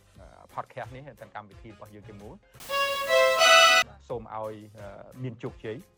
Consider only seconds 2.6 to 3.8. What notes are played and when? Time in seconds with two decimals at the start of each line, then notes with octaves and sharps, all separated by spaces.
2.70 C#5
3.07 C5 E5
3.38 E5 F#5 D#6 F#6